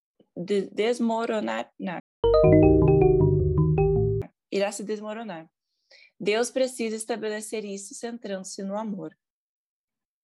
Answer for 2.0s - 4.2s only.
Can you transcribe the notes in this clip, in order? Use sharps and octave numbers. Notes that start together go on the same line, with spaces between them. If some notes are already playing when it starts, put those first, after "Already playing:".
G1 A#4
D#5
G2 D#3 F#4
D#4
C2 G4
C3 D#3
G4
G1 F#4
G2 D3
D#2
D#3
A1 G4
A2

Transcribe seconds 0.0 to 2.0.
de desmoronar,